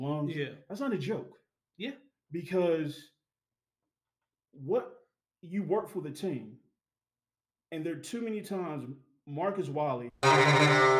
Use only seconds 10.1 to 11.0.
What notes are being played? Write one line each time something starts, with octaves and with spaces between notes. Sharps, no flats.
C3
D3
C3
D3
C3
D3
C3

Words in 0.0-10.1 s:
lungs. Yeah. That's not a joke. Yeah. Because what you work for the team, and there are too many times Marcus Wiley,